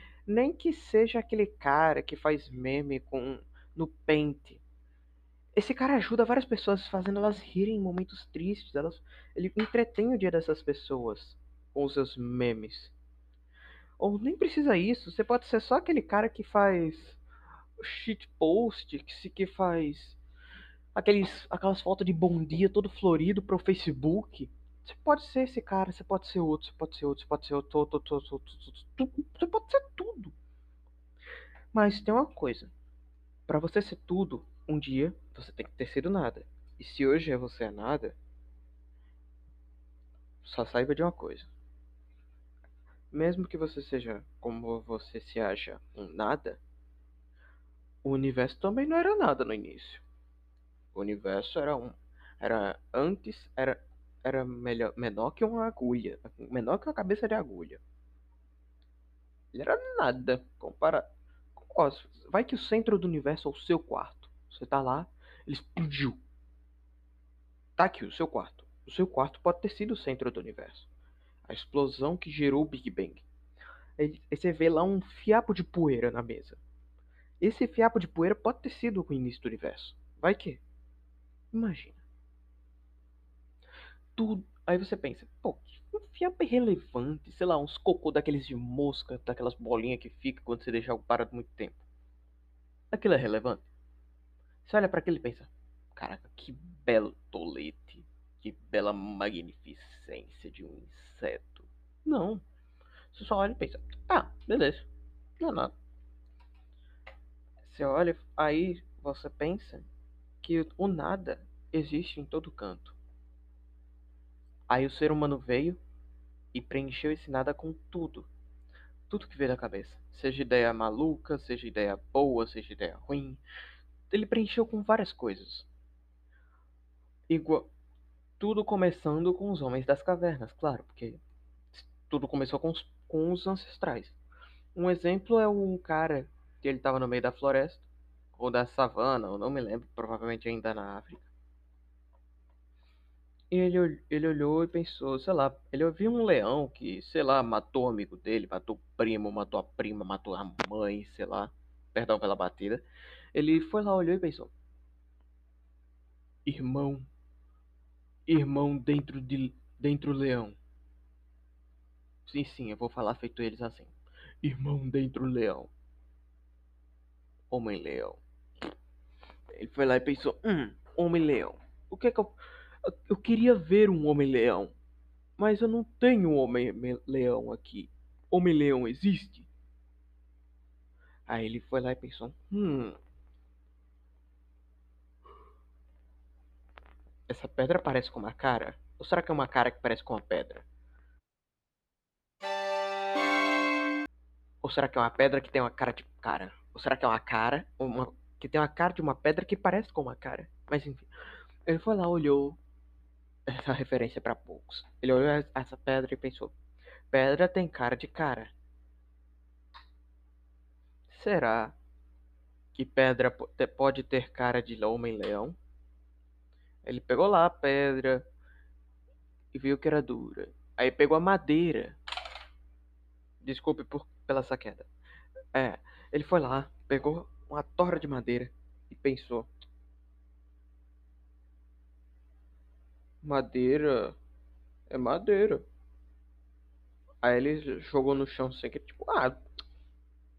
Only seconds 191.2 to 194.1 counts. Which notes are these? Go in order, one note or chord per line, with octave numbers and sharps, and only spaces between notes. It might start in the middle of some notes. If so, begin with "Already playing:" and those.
G3 D5 A5 B6
D4 C5 E5 F5 C#6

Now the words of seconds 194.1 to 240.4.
Ou será que é uma pedra que tem uma cara de cara? Ou será que é uma cara uma, que tem uma cara de uma pedra que parece com uma cara? Mas enfim. Ele foi lá, olhou. Essa referência para poucos. Ele olhou essa pedra e pensou: Pedra tem cara de cara. Será que pedra pode ter cara de homem-leão? Ele pegou lá a pedra e viu que era dura. Aí pegou a madeira. Desculpe por, pela essa queda. É, ele foi lá, pegou uma torre de madeira e pensou: Madeira. É madeira. Aí ele jogou no chão sem que, tipo, ah.